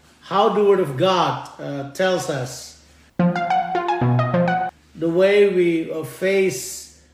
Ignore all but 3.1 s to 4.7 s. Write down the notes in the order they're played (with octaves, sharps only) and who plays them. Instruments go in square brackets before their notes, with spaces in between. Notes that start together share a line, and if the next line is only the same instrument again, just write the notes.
[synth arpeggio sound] F3
F5
F#5
F4
G#5
B2
D#5
F3
F#5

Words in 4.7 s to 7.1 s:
the way we face